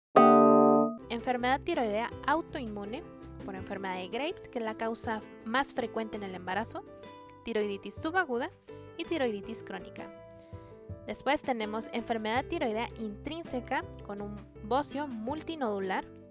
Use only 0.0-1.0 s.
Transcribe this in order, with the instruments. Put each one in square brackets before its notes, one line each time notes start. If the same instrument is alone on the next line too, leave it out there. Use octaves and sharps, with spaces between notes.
[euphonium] D3 [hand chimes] A#3 E5 D#6 [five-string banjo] G4 F#5